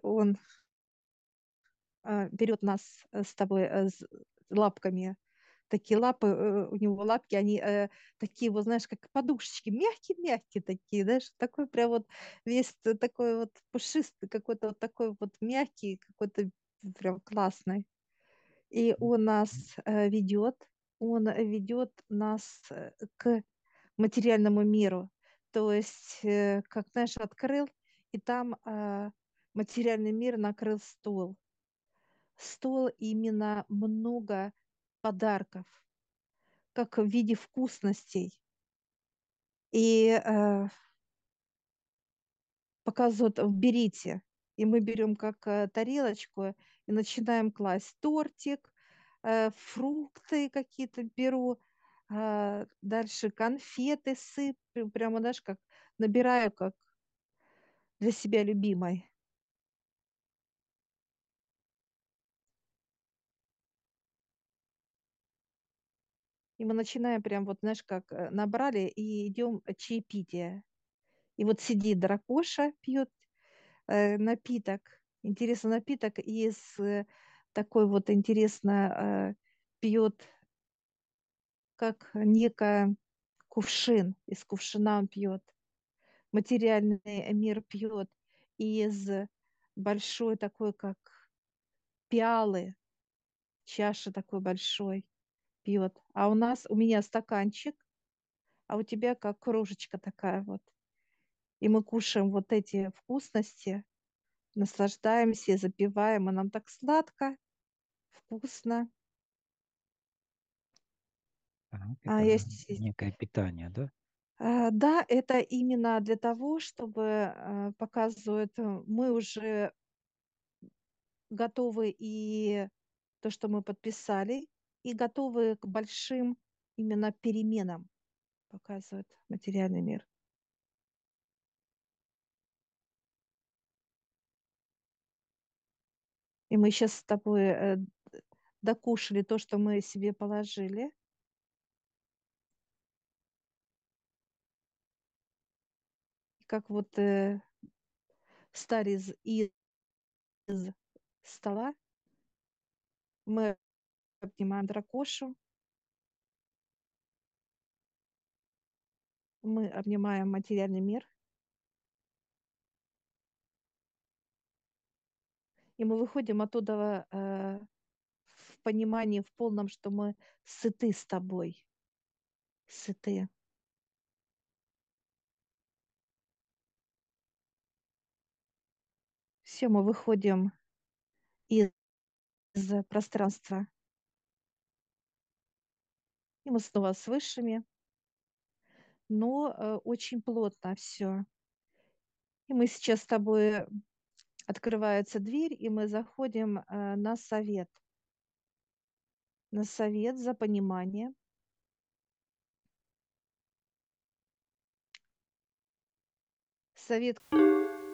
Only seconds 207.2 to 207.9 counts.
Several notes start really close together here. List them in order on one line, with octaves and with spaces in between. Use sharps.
D#4 G#4 G4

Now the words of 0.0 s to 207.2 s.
он а, берет нас э, с тобой э, лапками такие лапы, э, у него лапки, они э, такие, вот знаешь, как подушечки, мягкие-мягкие такие, знаешь, такой прям вот весь такой вот пушистый, какой-то вот такой вот мягкий, какой-то прям классный. И он нас э, ведет, он ведет нас э, к материальному миру. То есть, э, как, знаешь, открыл, и там э, материальный мир накрыл стол. Стол именно много подарков как в виде вкусностей. И э, показывают, берите. И мы берем как э, тарелочку и начинаем класть тортик, э, фрукты какие-то беру, а, дальше конфеты сыплю, прямо, знаешь, как набираю, как для себя любимой. И мы начинаем прям вот, знаешь, как э, набрали и идем чаепитие. И вот сидит дракоша, пьет э, напиток, интересный напиток из э, такой вот интересно э, пьет, как некая кувшин, из кувшина он пьет, материальный мир пьет из большой такой, как пиалы, чаши такой большой пьет. А у нас, у меня стаканчик, а у тебя как кружечка такая вот. И мы кушаем вот эти вкусности, наслаждаемся, запиваем, и нам так сладко, вкусно. Так, А это есть, некое питание, да? а, да, это именно для того, чтобы а, показывают, э, мы уже готовы и то, что мы подписали, и готовы к большим именно переменам, показывает материальный мир. И мы сейчас с тобой э, докушали то, что мы себе положили. Как вот э, встали из, из стола, мы обнимаем дракошу, мы обнимаем материальный мир, и мы выходим оттуда э, в понимании, в полном, что мы сыты с тобой. Сыты. Все, мы выходим из пространства. И мы снова с высшими, но э, очень плотно все. И мы сейчас с тобой открывается дверь, и мы заходим э, на совет. На совет за понимание. Совет